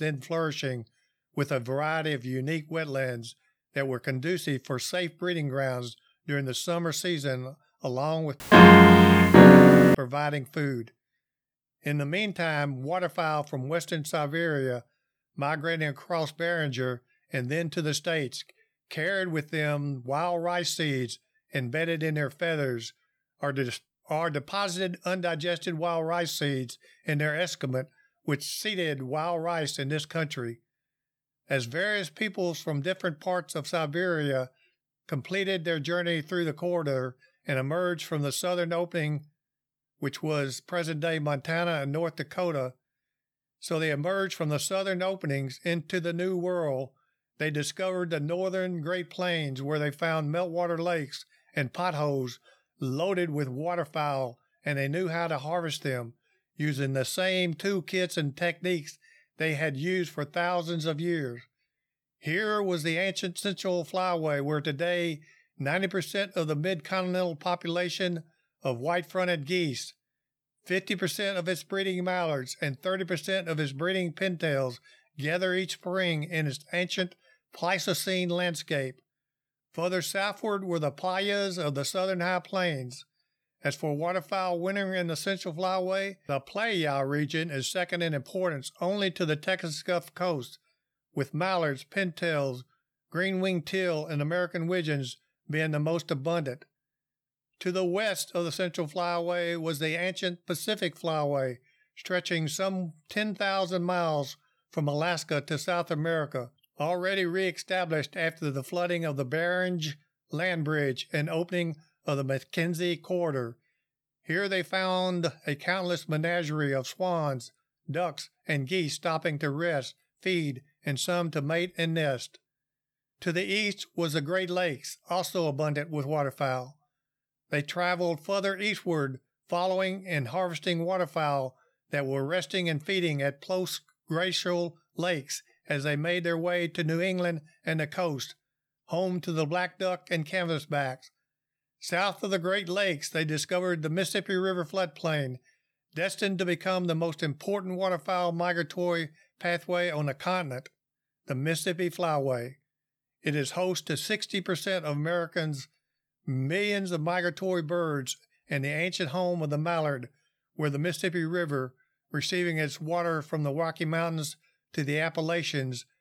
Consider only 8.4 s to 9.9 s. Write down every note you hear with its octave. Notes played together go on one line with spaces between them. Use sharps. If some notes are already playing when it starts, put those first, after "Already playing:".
F#2 F3 G#3
F2 C#3 F#3 B3 D4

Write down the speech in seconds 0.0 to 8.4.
then flourishing with a variety of unique wetlands that were conducive for safe breeding grounds during the summer season, along with